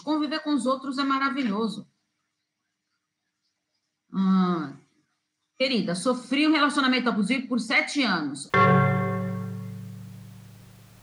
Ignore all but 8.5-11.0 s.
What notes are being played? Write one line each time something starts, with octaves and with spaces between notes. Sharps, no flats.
A2 C#3 F#3 G4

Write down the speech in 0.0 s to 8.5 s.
Conviver com os outros é maravilhoso. Ah, querida, sofri um relacionamento abusivo por sete anos.